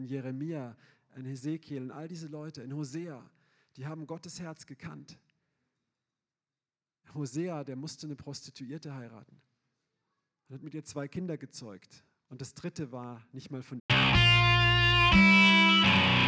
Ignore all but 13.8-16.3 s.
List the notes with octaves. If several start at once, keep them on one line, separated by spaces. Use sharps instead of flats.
C2
A#1 F4
G3 E4
F#2 B2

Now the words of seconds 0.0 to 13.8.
Jeremia, in Hesekiel und all diese Leute in Hosea, die haben Gottes Herz gekannt. Hosea, der musste eine Prostituierte heiraten und hat mit ihr zwei Kinder gezeugt. Und das dritte war nicht mal von